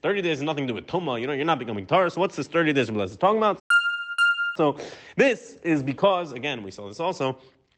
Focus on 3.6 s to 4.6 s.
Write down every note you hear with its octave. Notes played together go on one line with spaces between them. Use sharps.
F6
F6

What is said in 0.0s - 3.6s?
30 days has nothing to do with Tuma, you know, you're not becoming Tar, so what's this 30 days Rabbi Lezer talking about?